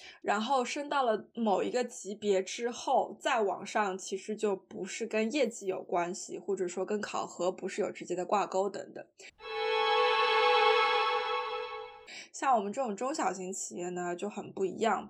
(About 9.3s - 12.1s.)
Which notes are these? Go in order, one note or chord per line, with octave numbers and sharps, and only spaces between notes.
G#4 A4 B4 G#5 C#6 E6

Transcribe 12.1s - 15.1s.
像我们这种中小型企业呢，就很不一样。